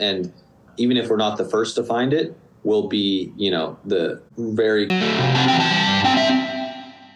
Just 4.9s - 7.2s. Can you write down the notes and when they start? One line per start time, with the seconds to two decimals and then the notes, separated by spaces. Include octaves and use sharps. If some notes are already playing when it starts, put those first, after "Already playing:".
Already playing: F#3
5.01 A3
5.19 C3
5.35 C4 A5
5.48 E3 G5
5.60 A5
5.70 G3
5.88 G2
6.04 C4 G5
6.17 E5